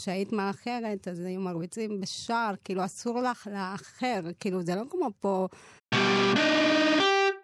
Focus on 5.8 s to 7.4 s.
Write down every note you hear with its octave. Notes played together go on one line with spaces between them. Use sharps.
B2 G3
D4 D#4
G4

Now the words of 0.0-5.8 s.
שהיית מאחרת, אז היו מרביצים בשער, כאילו אסור לך לאחר, כאילו זה לא כמו פה